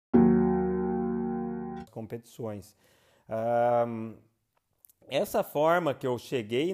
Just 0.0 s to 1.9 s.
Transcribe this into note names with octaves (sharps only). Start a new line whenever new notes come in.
D#2 F#3